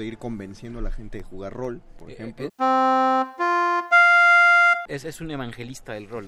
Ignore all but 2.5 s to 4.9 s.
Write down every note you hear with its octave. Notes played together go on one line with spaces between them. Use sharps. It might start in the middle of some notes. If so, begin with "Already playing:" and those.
C4
F4
F5